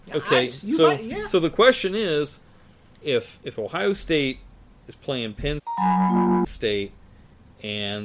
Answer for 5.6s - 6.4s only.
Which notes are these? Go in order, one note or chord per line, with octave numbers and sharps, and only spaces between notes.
A#5
F#3 G#5 B5
A#3 F4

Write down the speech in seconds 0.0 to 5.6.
okay, you so might- yeah. so the question is, if if Ohio State is playing Penn